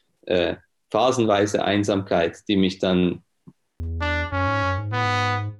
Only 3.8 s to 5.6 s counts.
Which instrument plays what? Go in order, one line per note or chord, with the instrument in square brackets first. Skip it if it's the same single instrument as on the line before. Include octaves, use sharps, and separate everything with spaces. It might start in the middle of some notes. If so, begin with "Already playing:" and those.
Already playing: [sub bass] E2
[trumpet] D4
[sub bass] F#2 [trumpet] C#4
[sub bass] G#2
F#2
G#2
[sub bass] A2 [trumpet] B3
[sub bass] G#2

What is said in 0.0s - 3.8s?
äh, phasenweise Einsamkeit, die mich dann